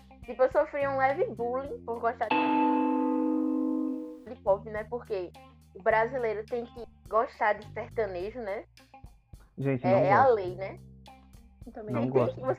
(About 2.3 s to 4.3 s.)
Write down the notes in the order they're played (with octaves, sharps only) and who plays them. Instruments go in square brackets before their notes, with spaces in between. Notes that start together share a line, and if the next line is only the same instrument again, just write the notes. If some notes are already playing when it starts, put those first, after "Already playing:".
[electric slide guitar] C4 D#4 B4 A5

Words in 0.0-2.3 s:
Tipo, eu sofri um leve bullying por gostar